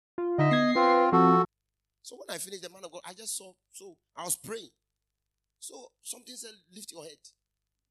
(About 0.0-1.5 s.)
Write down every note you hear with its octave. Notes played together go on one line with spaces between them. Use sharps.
F4
D3 D#4 D#5 E5
B3 G#6 A#6 C7
C4 F4 B4
F3 C4 F#4 A4